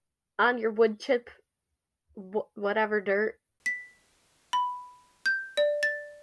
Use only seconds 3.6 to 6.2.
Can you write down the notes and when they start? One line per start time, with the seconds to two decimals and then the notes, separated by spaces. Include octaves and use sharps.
3.66 B6
4.53 B5
5.26 G6
5.57 D5
5.83 A6